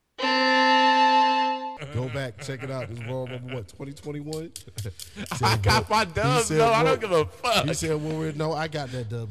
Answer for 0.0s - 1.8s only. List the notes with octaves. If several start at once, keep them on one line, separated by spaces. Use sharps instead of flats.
C4 A5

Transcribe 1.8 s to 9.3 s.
Go back, check it out. This Royal Rumble, what, 2021? I got my dubs, though. I don't give a fuck. He said, well, we're, no, I got that dub.